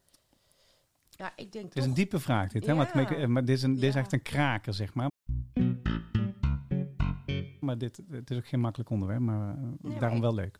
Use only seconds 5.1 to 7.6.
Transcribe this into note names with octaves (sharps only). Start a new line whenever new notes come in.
B1
B2 F#3 B3
A1
A2 G3
C#2
C#3 F#3
F#1
F#2 C#3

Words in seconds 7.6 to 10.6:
Maar dit, het is ook geen makkelijk onderwerp, maar eh, maar daarom ik- wel leuk.